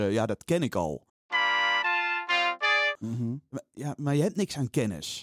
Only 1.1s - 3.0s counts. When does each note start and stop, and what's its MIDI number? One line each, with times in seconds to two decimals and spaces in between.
1.32 1.79 55
1.32 1.79 58
1.32 1.79 62
1.32 1.79 65
1.32 1.79 83
1.83 2.22 65
1.83 2.22 81
2.28 2.51 55
2.28 2.51 60
2.28 2.51 65
2.61 2.89 68
2.61 2.89 74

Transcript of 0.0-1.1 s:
eh, ja, dat ken ik al.